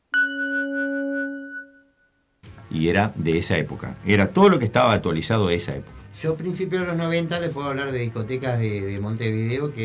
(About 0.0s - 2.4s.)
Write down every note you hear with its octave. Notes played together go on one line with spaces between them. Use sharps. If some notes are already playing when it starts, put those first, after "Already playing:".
C#4 F#6